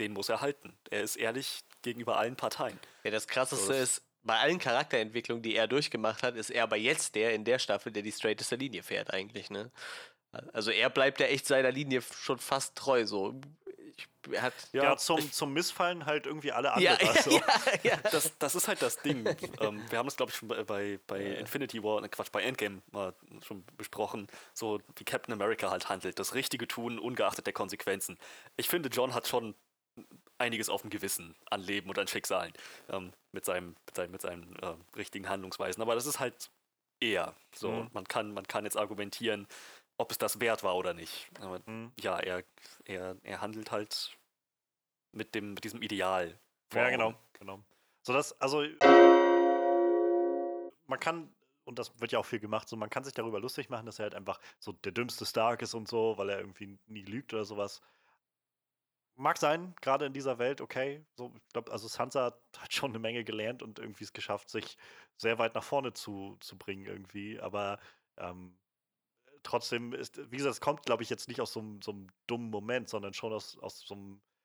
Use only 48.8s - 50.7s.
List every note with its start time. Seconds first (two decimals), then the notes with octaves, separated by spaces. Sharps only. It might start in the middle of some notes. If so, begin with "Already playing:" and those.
48.81 C#4 F4 G#4 C5 C#5 F5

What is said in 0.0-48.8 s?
den muss er halten. Er ist ehrlich gegenüber allen Parteien. Ja, das Krasseste so, das ist, bei allen Charakterentwicklungen, die er durchgemacht hat, ist er aber jetzt der in der Staffel, der die straighteste Linie fährt eigentlich, ne? Also er bleibt ja echt seiner Linie schon fast treu, so hat, ja, ja, zum, zum Missfallen halt irgendwie alle anderen. Ja, also. ja, ja, Das, das ist halt das Ding. ähm, wir haben das, glaube ich, schon bei, bei, bei Infinity War, ne, Quatsch, bei Endgame mal schon besprochen, so wie Captain America halt handelt. Das Richtige tun, ungeachtet der Konsequenzen. Ich finde, John hat schon einiges auf dem Gewissen an Leben und an Schicksalen ähm, mit seinem, mit seinen, mit seinen äh, richtigen Handlungsweisen. Aber das ist halt eher so. Mhm. Man, kann, man kann jetzt argumentieren, ob es das wert war oder nicht. Aber mhm. ja, er, er, er handelt halt mit, dem, mit diesem Ideal. Ja, genau, genau. So dass, also